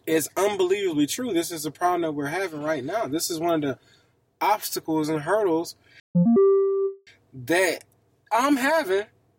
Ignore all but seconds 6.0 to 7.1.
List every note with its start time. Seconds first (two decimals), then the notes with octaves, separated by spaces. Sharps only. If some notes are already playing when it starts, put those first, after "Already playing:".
6.15 F3
6.25 A#3
6.36 G4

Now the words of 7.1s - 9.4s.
that I'm having